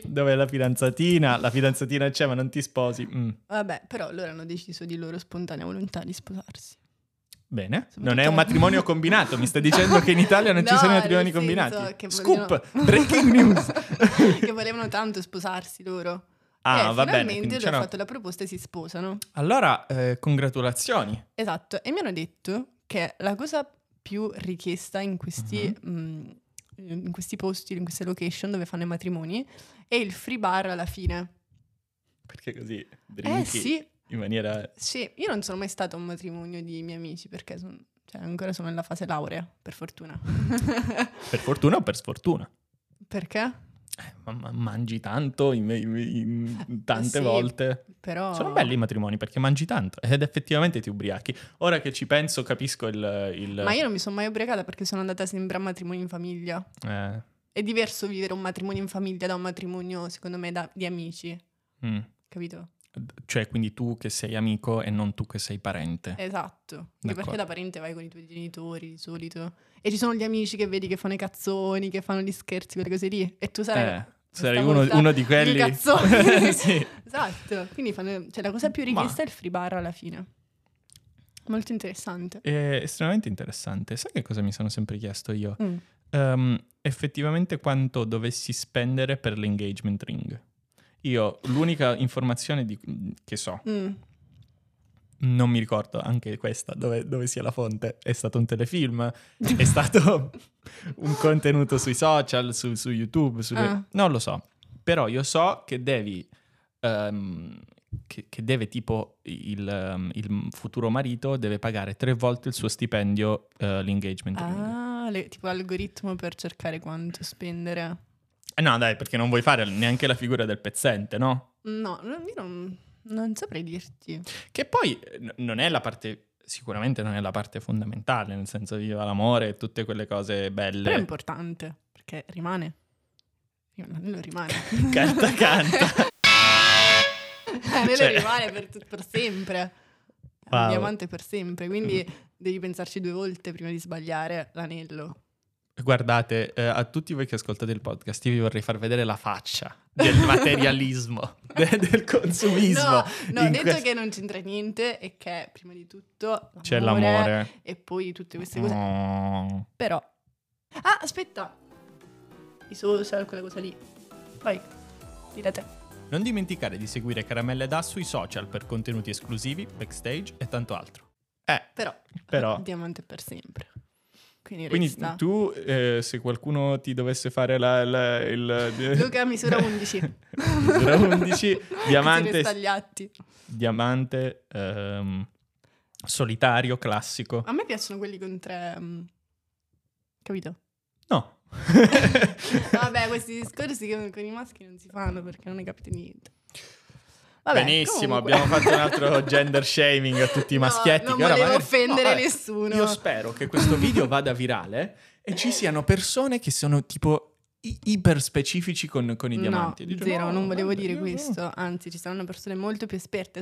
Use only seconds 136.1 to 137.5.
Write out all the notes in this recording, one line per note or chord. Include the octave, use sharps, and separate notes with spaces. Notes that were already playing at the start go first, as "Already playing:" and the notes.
C#5 E5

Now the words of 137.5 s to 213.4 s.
L'anello Cioè- rimane per, tut- per sempre. Wow. un diamante per sempre, quindi devi pensarci due volte prima di sbagliare l'anello. Guardate, eh, a tutti voi che ascoltate il podcast, io vi vorrei far vedere la faccia del materialismo, de- del consumismo. No, no, detto quest- che non c'entra niente e che prima di tutto C'è l'amore. e poi tutte queste cose. Oh. Però... Ah, aspetta! I social, quella cosa lì. Vai, dite te. Non dimenticare di seguire Caramelle Da sui social per contenuti esclusivi, backstage e tanto altro. Eh, Però, Però- diamante per sempre. Quindi, quindi tu, eh, se qualcuno ti dovesse fare la, la- il... Luca, misura 11. misura 11, Così diamante, diamante ehm, solitario, classico. A me piacciono quelli con tre... mm, Capito? No. Vabbè, questi discorsi che con i maschi non si fanno perché non ne capite niente. Vabbè, Benissimo, comunque. abbiamo fatto un altro gender shaming a tutti i No, maschietti. non che ora volevo magari- offendere vabbè, nessuno. Io spero che questo video vada virale e ci siano persone che sono tipo i- iper specifici con, con i diamanti. No, zero, "No, non volevo guarda, dire questo. Anzi, ci saranno persone molto più esperte.